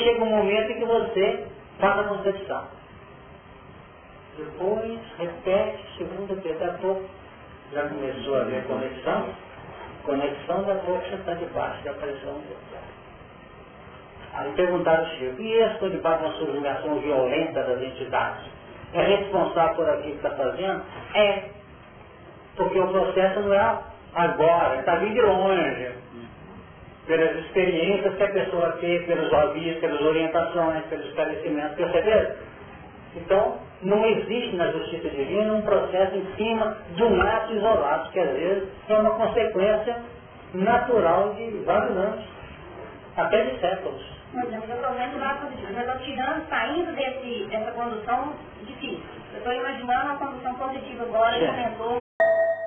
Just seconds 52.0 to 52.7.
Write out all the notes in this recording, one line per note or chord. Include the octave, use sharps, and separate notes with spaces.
E5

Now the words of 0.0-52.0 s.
chega um momento em que você faz a concepção. Depois, repete, segunda, terceira, daqui pouco já começou a ver conexão. Conexão da você está debaixo da pressão outro. Aí perguntaram ao Chico, e esse estou debaixo de uma subjugação violenta das entidades? É responsável por aquilo que está fazendo? É. Porque o processo não é agora, está vindo de longe pelas experiências que a pessoa teve, pelos avisos, pelas orientações, pelos esclarecimentos, perceberam? Então, não existe na justiça divina um processo em cima de um ato isolado, que às vezes é uma consequência natural de vários anos, até de séculos. Mas eu estou vendo lá positivo. Eu estou tirando, saindo desse, dessa condução difícil. Eu estou imaginando uma condução positiva agora, Sim. comentou,